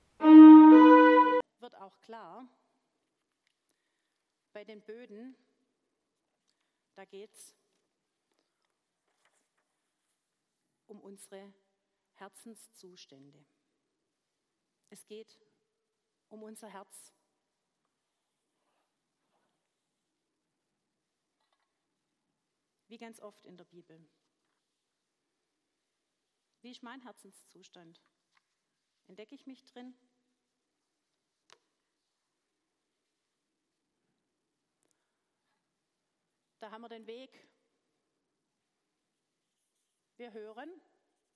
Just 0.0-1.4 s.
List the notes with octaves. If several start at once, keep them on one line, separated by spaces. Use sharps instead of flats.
D#4
B4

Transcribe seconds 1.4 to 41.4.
wird auch klar, bei den Böden, da geht es um unsere Herzenszustände. Es geht um unser Herz. Wie ganz oft in der Bibel. Wie ist mein Herzenszustand? Entdecke ich mich drin? Da haben wir den Weg. Wir hören